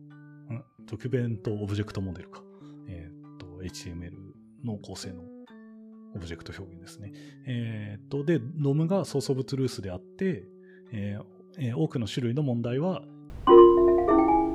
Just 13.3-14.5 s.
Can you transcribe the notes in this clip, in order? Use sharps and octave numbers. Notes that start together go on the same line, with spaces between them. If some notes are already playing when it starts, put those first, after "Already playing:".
C#4 F4 A#4 C6
C6
E5
E5
F5
C#4 E4 G#4 E5
G5
G#5